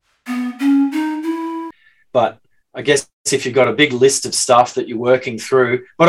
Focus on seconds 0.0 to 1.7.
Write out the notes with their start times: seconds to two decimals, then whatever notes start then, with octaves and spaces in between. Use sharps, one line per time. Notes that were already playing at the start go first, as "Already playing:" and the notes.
0.27 B3
0.59 C#4
0.92 D#4
1.23 E4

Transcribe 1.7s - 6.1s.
But I guess if you've got a big list of stuff that you're working through, but